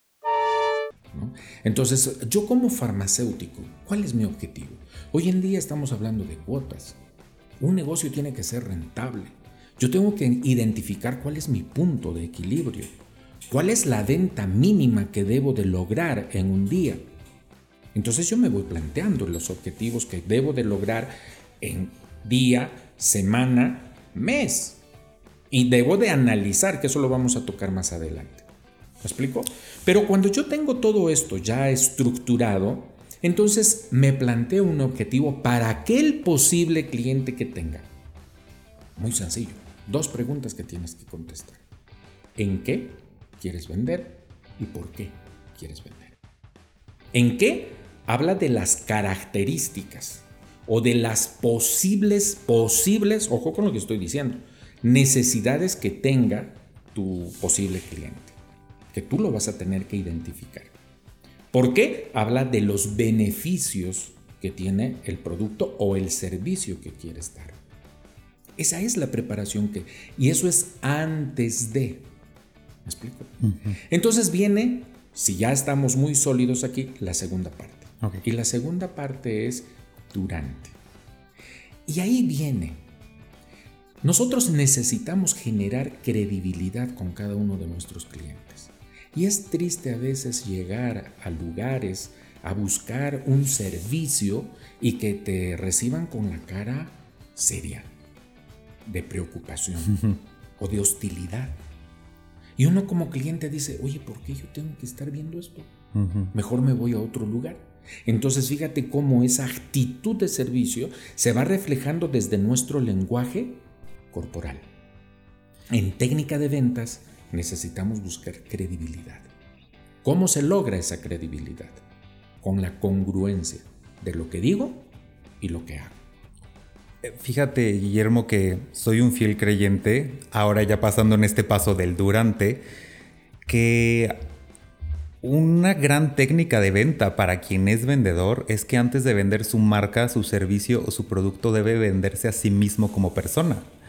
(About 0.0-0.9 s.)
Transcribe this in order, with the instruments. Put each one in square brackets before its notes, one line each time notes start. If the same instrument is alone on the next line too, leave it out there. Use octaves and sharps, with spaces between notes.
[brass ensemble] A4 D5 [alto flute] A#5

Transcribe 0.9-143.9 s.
Entonces, yo como farmacéutico, ¿cuál es mi objetivo? Hoy en día estamos hablando de cuotas. Un negocio tiene que ser rentable. Yo tengo que identificar cuál es mi punto de equilibrio. ¿Cuál es la venta mínima que debo de lograr en un día? Entonces yo me voy planteando los objetivos que debo de lograr en día, semana, mes. Y debo de analizar, que eso lo vamos a tocar más adelante. ¿Me explico? Pero cuando yo tengo todo esto ya estructurado, entonces me planteo un objetivo para aquel posible cliente que tenga. Muy sencillo. Dos preguntas que tienes que contestar. ¿En qué quieres vender y por qué quieres vender? ¿En qué? Habla de las características o de las posibles, posibles, ojo con lo que estoy diciendo, necesidades que tenga tu posible cliente, que tú lo vas a tener que identificar. ¿Por qué? Habla de los beneficios que tiene el producto o el servicio que quieres dar. Esa es la preparación que... Y eso es antes de... ¿Me explico? Entonces viene, si ya estamos muy sólidos aquí, la segunda parte. Y la segunda parte es durante. Y ahí viene. Nosotros necesitamos generar credibilidad con cada uno de nuestros clientes. Y es triste a veces llegar a lugares a buscar un servicio y que te reciban con la cara seria, de preocupación o de hostilidad. Y uno como cliente dice, oye, ¿por qué yo tengo que estar viendo esto? Mejor me voy a otro lugar. Entonces fíjate cómo esa actitud de servicio se va reflejando desde nuestro lenguaje corporal. En técnica de ventas necesitamos buscar credibilidad. ¿Cómo se logra esa credibilidad? Con la congruencia de lo que digo y lo que hago. Eh, fíjate, Guillermo, que soy un fiel creyente, ahora ya pasando en este paso del durante, que una gran técnica de venta para quien es vendedor es que antes de vender su marca, su servicio o su producto debe venderse a sí mismo como persona.